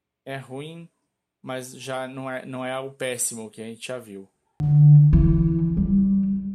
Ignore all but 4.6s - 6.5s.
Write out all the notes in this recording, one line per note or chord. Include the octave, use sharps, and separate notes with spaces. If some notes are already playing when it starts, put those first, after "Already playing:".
Already playing: D3
E3
G3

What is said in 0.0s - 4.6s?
É ruim, mas já não é, não é o péssimo que a gente já viu.